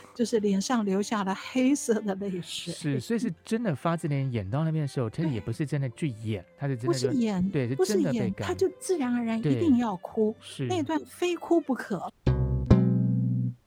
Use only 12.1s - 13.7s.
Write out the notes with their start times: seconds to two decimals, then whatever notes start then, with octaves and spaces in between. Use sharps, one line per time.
12.26 C2 B2
12.71 B2 F#3 G#3 C4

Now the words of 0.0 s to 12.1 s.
就是脸上流下了黑色的泪水。是，所以是真的发自脸演到那边的时候，他也不是真的去演，他是真的不是演，对，不是演，他就自然而然一定要哭，是那段非哭不可。